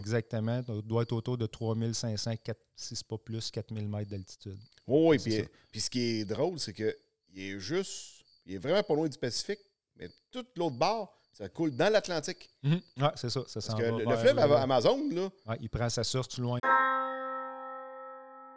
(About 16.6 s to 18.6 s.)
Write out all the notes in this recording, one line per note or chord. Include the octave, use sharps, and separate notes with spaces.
C4 G#5 A#5